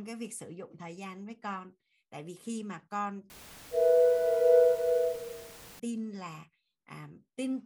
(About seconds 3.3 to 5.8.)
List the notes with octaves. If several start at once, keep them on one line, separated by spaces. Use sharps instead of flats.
A#4 B4 E5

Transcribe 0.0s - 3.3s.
cái việc sử dụng thời gian với con. Tại vì khi mà con